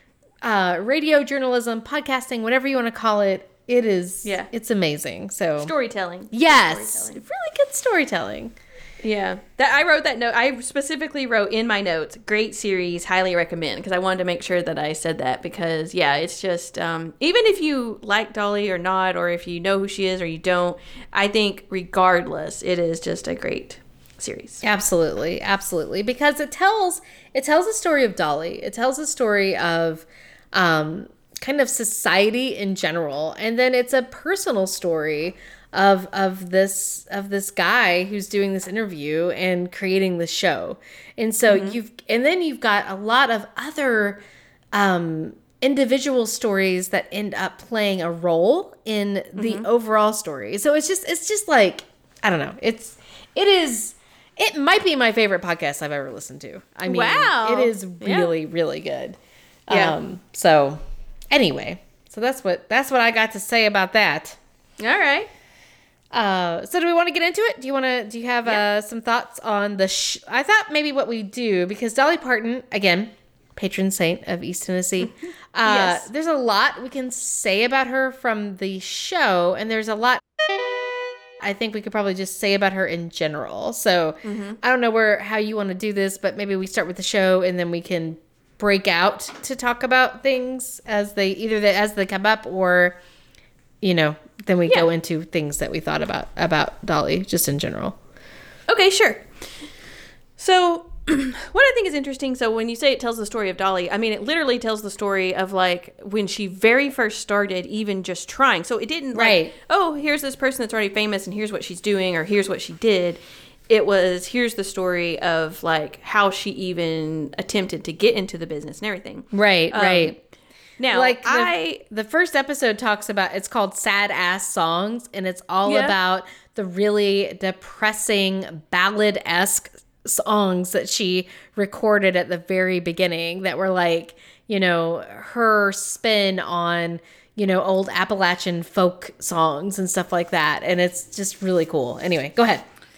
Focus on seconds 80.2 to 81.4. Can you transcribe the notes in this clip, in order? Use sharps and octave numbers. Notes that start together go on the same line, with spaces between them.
D#5
G4
B4